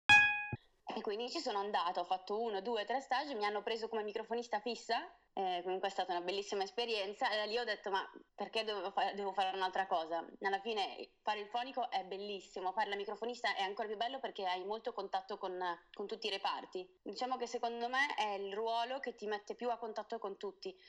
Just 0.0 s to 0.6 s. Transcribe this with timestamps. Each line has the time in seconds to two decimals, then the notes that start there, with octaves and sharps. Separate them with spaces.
0.09 G#5